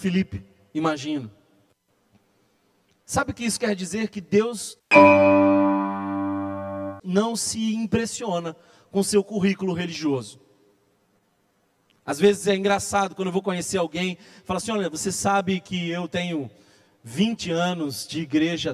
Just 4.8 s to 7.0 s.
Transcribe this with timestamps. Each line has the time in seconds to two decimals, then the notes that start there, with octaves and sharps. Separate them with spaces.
4.91 G2 D4 B5 D7 D#7